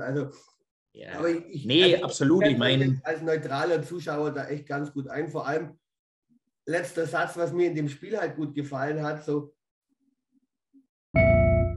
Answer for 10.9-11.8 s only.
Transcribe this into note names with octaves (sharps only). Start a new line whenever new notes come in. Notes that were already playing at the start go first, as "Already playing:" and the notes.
G1 C2 F2 A#2 E5 C#7